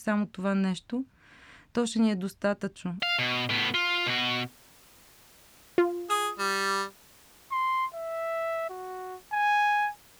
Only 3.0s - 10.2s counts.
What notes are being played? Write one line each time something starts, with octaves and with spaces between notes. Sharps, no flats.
F5
B2
A2 B3
F4
B2 F#4
F4
G#4 D#6
G3
C6
E5
F#4
G#5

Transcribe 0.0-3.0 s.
само това нещо, то ще ни е достатъчно.